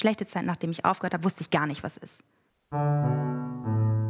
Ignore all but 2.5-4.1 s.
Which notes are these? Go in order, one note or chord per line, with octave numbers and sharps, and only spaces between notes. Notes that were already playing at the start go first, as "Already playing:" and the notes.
D3
B2
A2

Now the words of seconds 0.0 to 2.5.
schlechte Zeiten, nachdem ich aufgehört habe, wusste ich gar nicht, was ist.